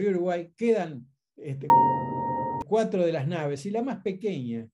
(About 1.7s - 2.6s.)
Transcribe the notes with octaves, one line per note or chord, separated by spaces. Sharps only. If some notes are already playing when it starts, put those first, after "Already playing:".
Already playing: A#5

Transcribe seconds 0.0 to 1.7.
río Uruguay, quedan este,